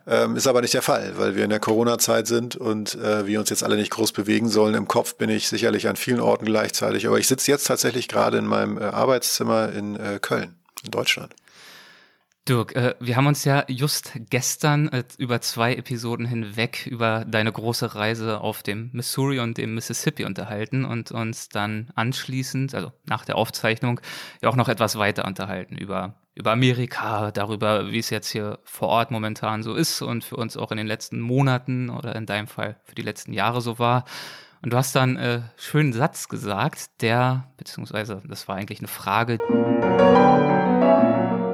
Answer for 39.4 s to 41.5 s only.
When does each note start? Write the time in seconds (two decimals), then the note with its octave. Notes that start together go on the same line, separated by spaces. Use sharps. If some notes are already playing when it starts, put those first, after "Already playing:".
Already playing: A#4
39.49 A#2
39.66 A#2
39.82 F#3 A#4
39.99 B3 A#4 C#5
40.15 D3 G5 B5
40.32 D3
40.49 F#3
40.65 B3
40.81 C#4 C#5 E5
40.98 A#2
41.14 F#3
41.31 A#3